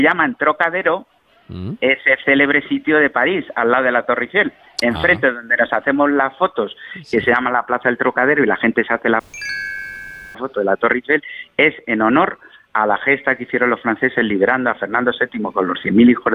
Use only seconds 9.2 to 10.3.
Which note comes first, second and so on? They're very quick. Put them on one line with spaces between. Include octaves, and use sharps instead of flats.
D7 E7 G#6 C#7 G6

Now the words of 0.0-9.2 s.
llama en Trocadero ese célebre sitio de París, al lado de la Torre Eiffel, enfrente donde nos hacemos las fotos, que se llama la Plaza del Trocadero, y la gente se hace la